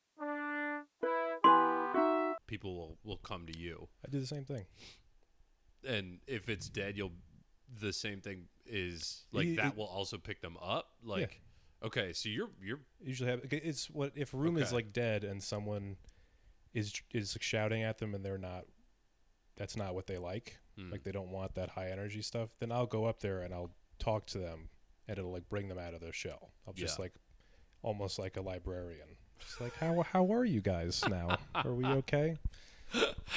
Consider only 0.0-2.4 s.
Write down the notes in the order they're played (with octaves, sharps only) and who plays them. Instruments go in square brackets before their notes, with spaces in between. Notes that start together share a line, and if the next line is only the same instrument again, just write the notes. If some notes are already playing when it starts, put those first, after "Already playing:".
[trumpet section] D4
[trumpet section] E4 [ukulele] B4
[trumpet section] B3 G4 [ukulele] E4 B4 G#5 [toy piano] C6
[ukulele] D#4 F#4 [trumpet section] E5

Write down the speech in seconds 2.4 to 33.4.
People will, will come to you. I do the same thing. And if it's dead, you'll the same thing is like Ye- that it- will also pick them up. Like okay, so you're you're usually have it's what if a room is like dead and someone is is shouting at them and they're not that's not what they like Hmm. like they don't want that high energy stuff then I'll go up there and I'll talk to them and it'll like bring them out of their shell I'll just Yeah. like almost like a librarian just like how how are you guys now are we okay